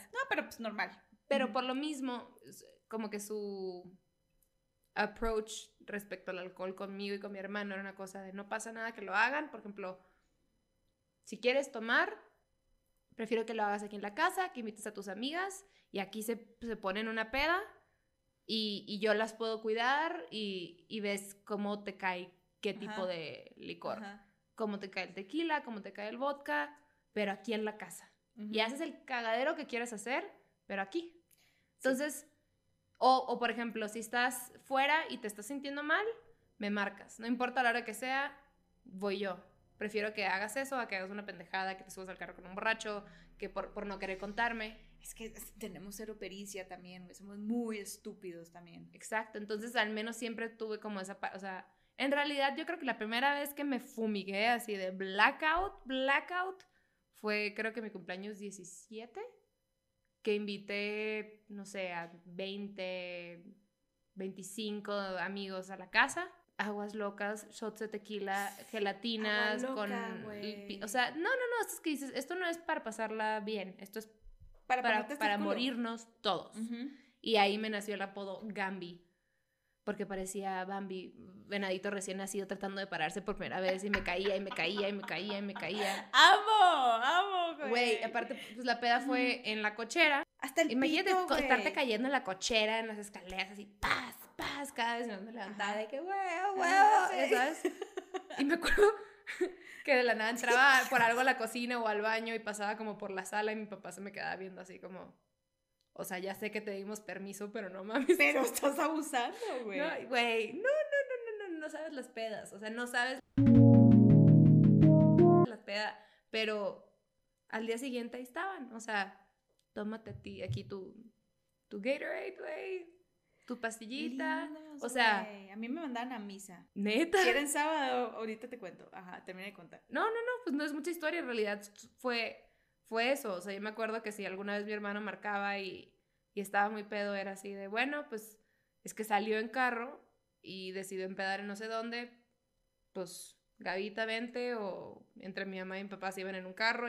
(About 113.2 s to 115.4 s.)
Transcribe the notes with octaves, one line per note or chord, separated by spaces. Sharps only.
A#2 C#4
A#3
A#2 C#4
G#3
G#3
D#3
D#3
D#3
G#3
D#3 D#4
G#3
G#3 F4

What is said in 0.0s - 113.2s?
No, pero pues normal. Pero por lo mismo, como que su approach respecto al alcohol conmigo y con mi hermano era una cosa de no pasa nada que lo hagan. Por ejemplo, si quieres tomar, prefiero que lo hagas aquí en la casa, que invites a tus amigas y aquí se, se ponen una peda y, y yo las puedo cuidar y, y ves cómo te cae qué tipo Ajá. de licor, Ajá. cómo te cae el tequila, cómo te cae el vodka, pero aquí en la casa y haces el cagadero que quieres hacer, pero aquí. Entonces, o, o por ejemplo, si estás fuera y te estás sintiendo mal, me marcas. No importa la hora que sea, voy yo. Prefiero que hagas eso a que hagas una pendejada, que te subas al carro con un borracho, que por, por no querer contarme. Es que tenemos cero pericia también. Somos muy estúpidos también. Exacto. Entonces, al menos siempre tuve como esa... O sea, en realidad yo creo que la primera vez que me fumigué así de blackout, blackout, fue creo que mi cumpleaños 17, que invité, no sé, a 20, 25 amigos a la casa. Aguas locas, shots de tequila, gelatinas, loca, con... O sea, no, no, no, esto es que dices, esto no es para pasarla bien, esto es Para, para, hasta para morirnos todos. Y ahí me nació el apodo Gambi. Porque parecía Bambi, venadito recién nacido, tratando de pararse por primera vez. Y me caía, y me caía, y me caía, y me caía. ¡Amo! ¡Amo, güey! Güey, aparte, pues la peda fue en la cochera. Hasta el Imagínate pito, estarte cayendo en la cochera, en las escaleras, así, paz, paz, cada vez me levantaba de que, huevo, huevo. Y me acuerdo que de la nada entraba por algo a la cocina o al baño y pasaba como por la sala y mi papá se me quedaba viendo así como, o sea, ya sé que te dimos permiso, pero no mames. Pero estás abusando, güey. No, güey, no, no, no, no, no, no sabes las pedas, o sea, no sabes